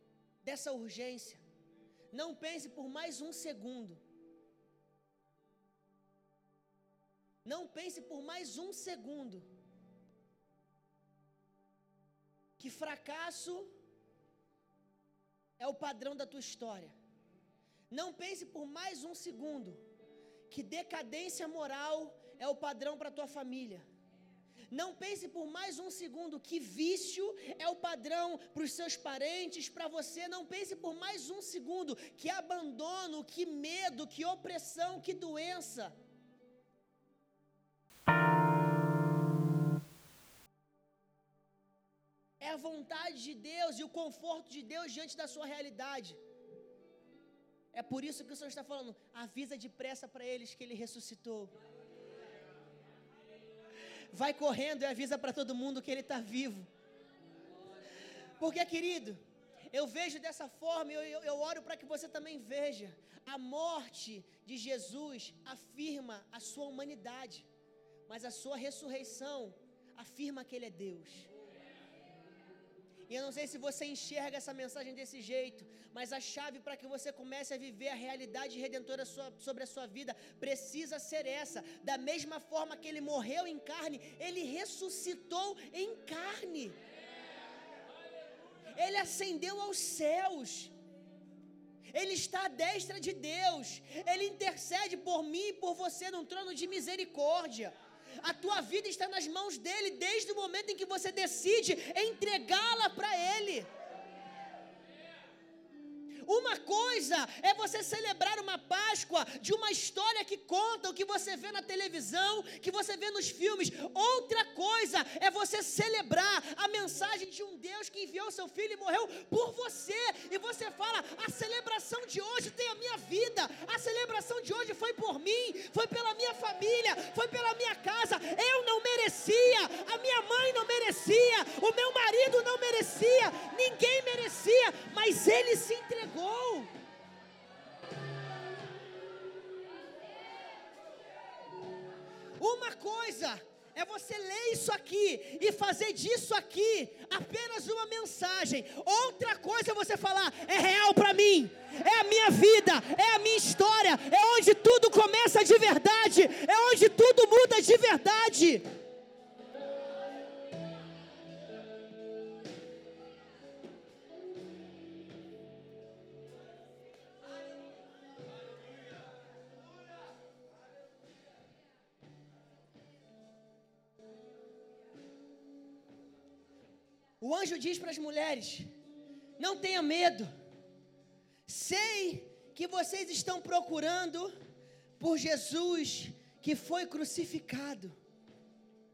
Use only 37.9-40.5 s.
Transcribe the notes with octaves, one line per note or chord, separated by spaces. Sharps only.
D3 E3 F4 A#4 D5 A#5